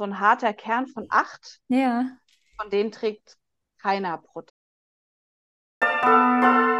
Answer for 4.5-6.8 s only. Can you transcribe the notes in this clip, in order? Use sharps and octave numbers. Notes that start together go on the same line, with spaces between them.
D5 F5 A5
B3 A4
A4 F#5 A5 C6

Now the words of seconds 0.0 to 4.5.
ein harter Kern von acht, Ja. von denen trägt keiner